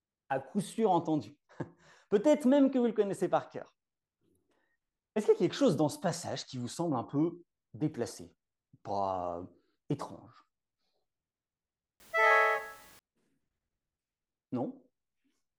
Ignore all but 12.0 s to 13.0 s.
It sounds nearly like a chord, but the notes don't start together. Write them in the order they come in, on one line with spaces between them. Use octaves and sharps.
E5 A4 D#5 G#5 C#5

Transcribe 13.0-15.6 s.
Non